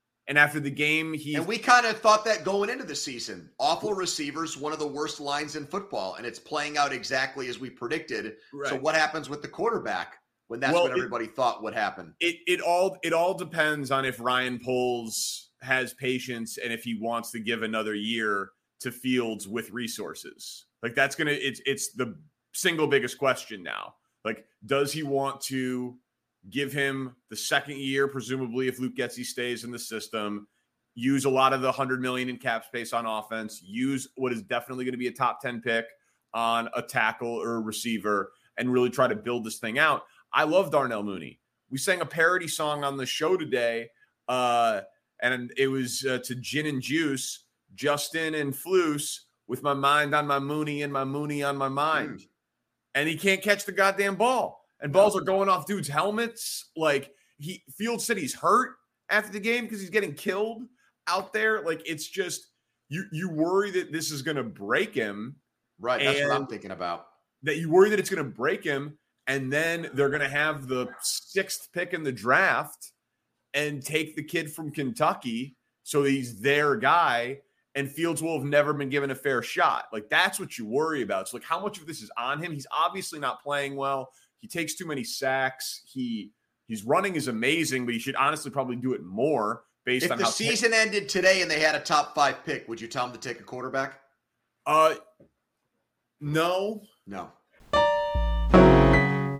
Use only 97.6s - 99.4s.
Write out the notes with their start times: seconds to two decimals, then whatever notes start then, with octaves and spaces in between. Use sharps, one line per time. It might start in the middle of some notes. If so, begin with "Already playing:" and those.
97.73 D5 A#5
98.15 A1
98.54 C#3 F#3 C4 E4 A#4
98.93 B6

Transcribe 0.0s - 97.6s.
And after the game, he and we kind of thought that going into the season. Awful receivers, one of the worst lines in football, and it's playing out exactly as we predicted. Right. So what happens with the quarterback when that's well, what everybody it, thought would happen? It it all it all depends on if Ryan Poles has patience and if he wants to give another year to Fields with resources. Like that's gonna it's it's the single biggest question now. Like, does he want to give him the second year, presumably if Luke Getsy stays in the system. Use a lot of the hundred million in cap space on offense. Use what is definitely going to be a top ten pick on a tackle or a receiver, and really try to build this thing out. I love Darnell Mooney. We sang a parody song on the show today, uh, and it was uh, to Gin and Juice, Justin and Flus, with my mind on my Mooney and my Mooney on my mind. Mm. And he can't catch the goddamn ball and balls are going off dudes' helmets. Like he Field said he's hurt after the game because he's getting killed out there. Like it's just you you worry that this is going to break him. Right, that's what I'm thinking about. That you worry that it's going to break him, and then they're going to have the sixth pick in the draft and take the kid from Kentucky, so he's their guy. And Fields will have never been given a fair shot. Like that's what you worry about. So like how much of this is on him? He's obviously not playing well. He takes too many sacks. He he's running is amazing, but he should honestly probably do it more based if on the season t- ended today and they had a top five pick. Would you tell him to take a quarterback? Uh, no, no,